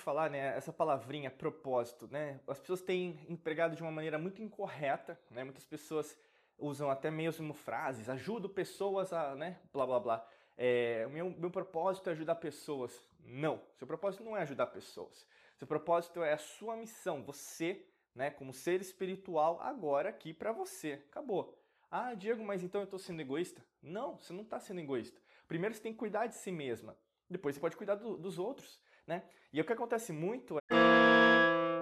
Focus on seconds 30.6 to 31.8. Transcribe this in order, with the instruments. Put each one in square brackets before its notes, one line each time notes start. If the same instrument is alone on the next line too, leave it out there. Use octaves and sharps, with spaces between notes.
[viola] E3 [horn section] A#3 [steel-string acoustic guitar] C5 [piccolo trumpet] G#6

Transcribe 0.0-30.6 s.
falar, né, essa palavrinha propósito, né? As pessoas têm empregado de uma maneira muito incorreta, né? Muitas pessoas usam até mesmo frases, ajudo pessoas a, né, blá blá blá. É, meu, meu propósito é ajudar pessoas. Não, seu propósito não é ajudar pessoas. Seu propósito é a sua missão. Você né, como ser espiritual agora aqui para você. Acabou. Ah, Diego, mas então eu estou sendo egoísta? Não, você não está sendo egoísta. Primeiro você tem que cuidar de si mesma. Depois você pode cuidar do, dos outros, né? E o que acontece muito